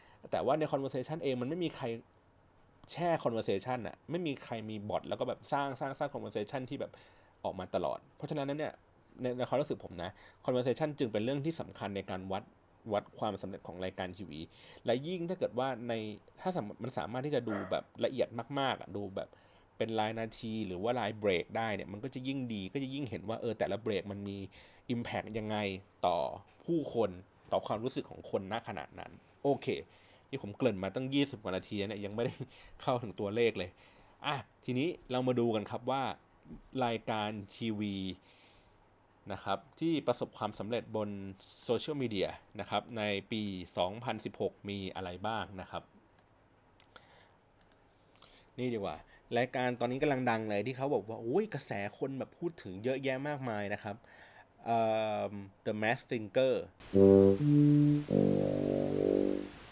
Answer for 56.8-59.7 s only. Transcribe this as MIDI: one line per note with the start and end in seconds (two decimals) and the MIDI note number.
56.94 57.30 43
57.40 57.95 50
58.09 59.48 31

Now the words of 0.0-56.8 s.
แต่ว่าใน conversation เองมันไม่มีใคร แช่ conversation อะไม่มีใครมีบอทแล้วก็แบบสร้างสร้างสร้าง conversation ที่แบบ ออกมาตลอด เพราะฉะนั้นเนี่ยในในความรู้สึกผมนะ conversation จึงเป็นเรื่องที่สำคัญในการวัด วัดความสำเร็จของรายการทีวีและยิ่งถ้าเกิดว่าในถ้ามันสามารถที่จะดูแบบละเอียดมากๆดูแบบเป็นรายนาทีหรือว่ารายเบรกได้เนี่ยมันก็จะยิ่งดีก็จะยิ่งเห็นว่าเออแต่ละเบรกมันมี Impact ยังไง ต่อผู้คนต่อความรู้สึกของคนณขนาดนั้นโอเค นี่ผมเกริ่นมาตั้ง 20 กว่านาทีเนี่ยยังไม่ได้ เข้าถึงตัวเลขเลยอะทีนี้เรามาดูกันครับว่ารายการทีวีนะครับที่ประสบความสำเร็จบนโซเชียลมีเดียนะครับในปี 2016 มีอะไรบ้างนะครับ นี่ดีกว่ารายการตอนนี้กำลังดังเลยที่เขาบอกว่าโอ้ยกระแสคนแบบพูดถึงเยอะแยะมากมายนะครับ The Mask Singer